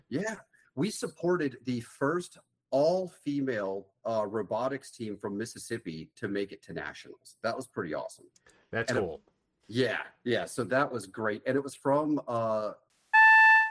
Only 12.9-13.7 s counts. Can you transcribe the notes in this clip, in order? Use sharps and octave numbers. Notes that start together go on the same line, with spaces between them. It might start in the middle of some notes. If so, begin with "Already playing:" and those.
A5